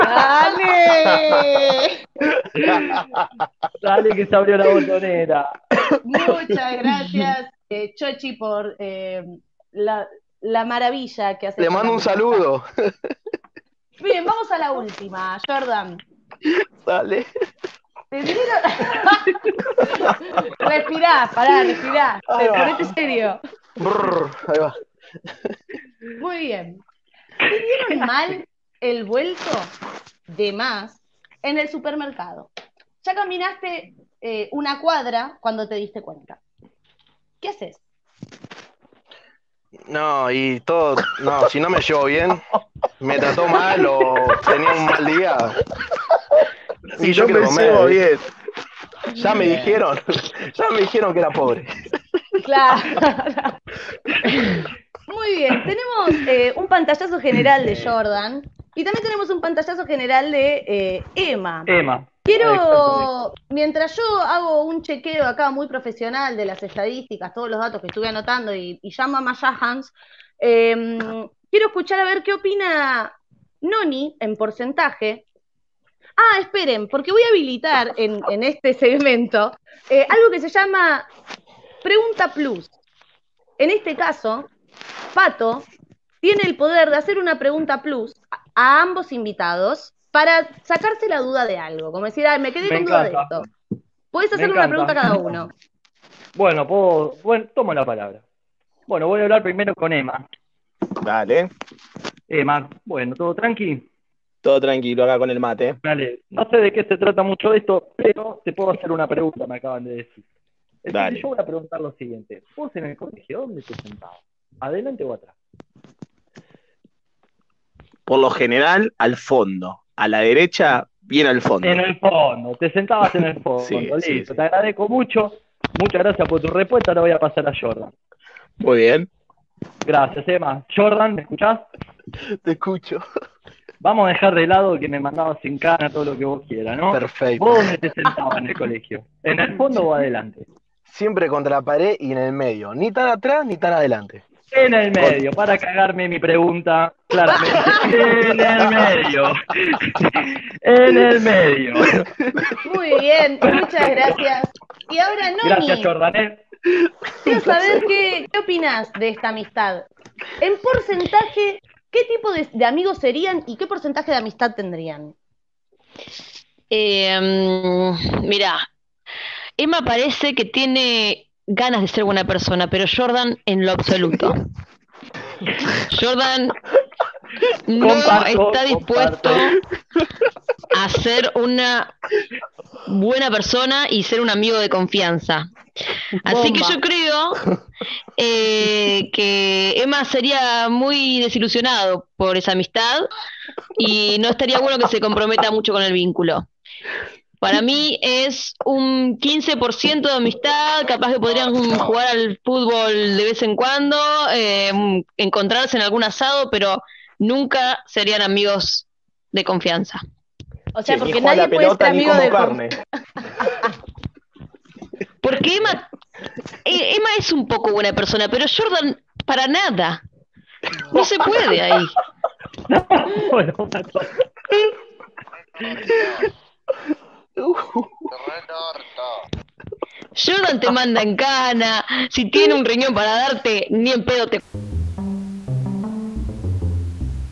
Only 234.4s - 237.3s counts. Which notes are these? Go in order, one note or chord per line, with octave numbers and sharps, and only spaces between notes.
G#2
E2
G3
C3
G3
A3
B1
A2
F#2
F2
C2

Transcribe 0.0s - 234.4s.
¡Dale! Dale que se abrió la botonera. Muchas gracias, eh, Chochi, por eh, la, la maravilla que hace. Le mando un saludo. Bien, vamos a la última, Jordan. Dale. ¿Te dieron... respirá, pará, respirá. Ahí va. Ponete serio. Brr, ahí va. Muy bien. ¿Te dieron mal el vuelto de más en el supermercado? Ya caminaste eh, una cuadra cuando te diste cuenta. ¿Qué haces? No, y todo, no, si no me llevo bien, me trató mal o tenía un mal día. Si Y yo quiero me comer. llevo bien. Ya me dijeron, ya me dijeron que era pobre. Claro. Muy bien, tenemos eh, un pantallazo general de Jordan y también tenemos un pantallazo general de eh, Emma. Emma. Quiero, mientras yo hago un chequeo acá muy profesional de las estadísticas, todos los datos que estuve anotando y, y llamo a Maya Hans, eh, quiero escuchar a ver qué opina Noni en porcentaje. Ah, esperen, porque voy a habilitar en, en este segmento eh, algo que se llama Pregunta Plus. En este caso, Pato tiene el poder de hacer una pregunta plus a, a ambos invitados para sacarse la duda de algo. Como decir, "Ay, me quedé Me con duda de esto. Puedes Me hacer una pregunta a cada uno. Bueno, puedo, bueno, tomo la palabra. Bueno, voy a hablar primero con Emma. Dale. Emma, bueno, ¿todo tranqui? Todo tranquilo acá con el mate. Dale, no sé de qué se trata mucho esto, pero te puedo hacer una pregunta, me acaban de decir. Entonces Dale. yo voy a preguntar lo siguiente. ¿Vos en el colegio dónde te sentabas? ¿Adelante o atrás? Por lo general, al fondo. A la derecha, bien al fondo. En el fondo, te sentabas en el fondo. Sí, Listo, sí. te agradezco mucho. Muchas gracias por tu respuesta. Ahora voy a pasar a Jordan. Muy bien. Gracias, Emma. Jordan, ¿me escuchás? Te escucho. Vamos a dejar de lado que me mandabas sin cana todo lo que vos quieras, ¿no? Perfecto. ¿Vos dónde te sentabas en el colegio? ¿En el fondo o adelante? Siempre contra la pared y en el medio. Ni tan atrás ni tan adelante. En el medio, para cagarme mi pregunta, claramente. En el medio. En el medio. Muy bien, muchas gracias. Y ahora, Noni, Gracias, Jordan. ¿eh? quiero saber qué, qué opinas de esta amistad. En porcentaje, ¿qué tipo de, de amigos serían y qué porcentaje de amistad tendrían? Eh, mm, mira, Emma parece que tiene ganas de ser buena persona, pero Jordan en lo absoluto. Jordan no Comparto, está dispuesto a ser una buena persona y ser un amigo de confianza. Así que yo creo eh, que Emma sería muy desilusionado por esa amistad y no estaría bueno que se comprometa mucho con el vínculo. Para mí es un 15% de amistad, capaz que podrían jugar al fútbol de vez en cuando, eh, encontrarse en algún asado, pero nunca serían amigos de confianza. O sea, porque nadie la puede ser pelota ni amigo como de carne. Porque Emma, eh, Emma es un poco buena persona, pero Jordan para nada. No se puede ahí. Bueno, una cosa. Jordan te manda en cana, si tiene un riñón para darte, ni en pedo te